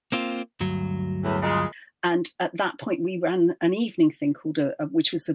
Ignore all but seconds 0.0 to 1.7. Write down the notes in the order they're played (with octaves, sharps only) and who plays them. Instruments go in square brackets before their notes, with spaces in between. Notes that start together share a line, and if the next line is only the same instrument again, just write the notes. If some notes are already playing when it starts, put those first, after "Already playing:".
[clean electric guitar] A#3 C4 F4
D2 G2 F#3
[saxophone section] E2 A2
A#2 C#3 G#3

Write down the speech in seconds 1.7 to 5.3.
And at that point, we ran an evening thing called, a, a which was the